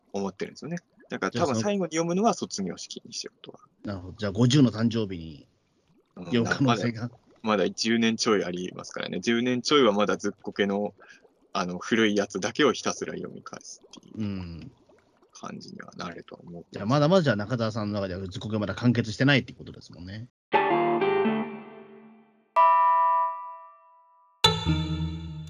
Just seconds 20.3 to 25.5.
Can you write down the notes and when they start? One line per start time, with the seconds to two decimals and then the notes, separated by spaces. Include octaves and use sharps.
20.54 D2 G4 D5 G#5 A5
20.70 D#2 F4
21.01 G#2 G4
21.25 D2 A3
22.56 E5 B5 D6
24.44 A4
24.66 E2 D#3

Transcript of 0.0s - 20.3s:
思ってるんですよね。だから多分最後に読むのは卒業式にしようとは。なるほど。じゃあ50の誕生日に うん読む可能性が。まだ10年ちょいありますからね。10年ちょいはまだずっこけの、あの、古いやつだけをひたすら読み返すっていううん。感じにはなるとは思う。じゃあまだまだじゃあ中澤さんの中ではずっこけまだ完結してないってことですもんね。